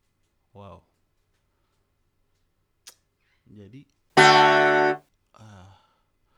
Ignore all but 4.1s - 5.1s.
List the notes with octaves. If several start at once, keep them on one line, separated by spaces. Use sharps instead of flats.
D3 A3 F#4